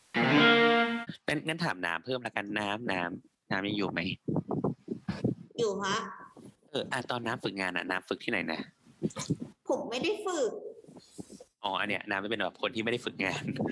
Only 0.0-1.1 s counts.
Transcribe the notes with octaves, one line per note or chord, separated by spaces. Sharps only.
A#2
C3
D3
A#3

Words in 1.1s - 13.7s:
งั้นงั้นถามน้ำเพิ่มละกันน้ำน้ำ น้ำยังอยู่ไหมอยู่ฮะเอออะตอนน้ำฝึกงานอะน้ำฝึกที่ไหนนะผมไม่ได้ฝึกอ๋อ อันเนี้ยน้ำไม่เป็นแบบคนที่ไม่ได้ฝึกงาน